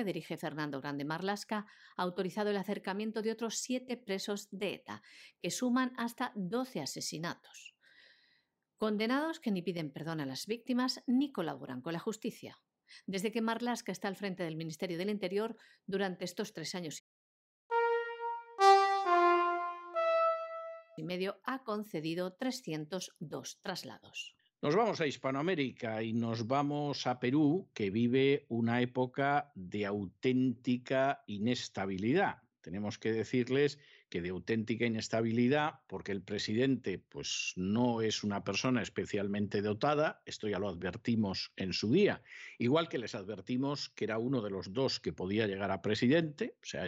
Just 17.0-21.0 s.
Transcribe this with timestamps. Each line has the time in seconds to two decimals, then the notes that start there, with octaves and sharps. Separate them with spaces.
17.71 A#4
18.60 G4
19.05 F4
19.95 E5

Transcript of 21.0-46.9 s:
y medio ha concedido 302 traslados. Nos vamos a Hispanoamérica y nos vamos a Perú, que vive una época de auténtica inestabilidad. Tenemos que decirles que de auténtica inestabilidad, porque el presidente pues, no es una persona especialmente dotada, esto ya lo advertimos en su día, igual que les advertimos que era uno de los dos que podía llegar a presidente, o sea,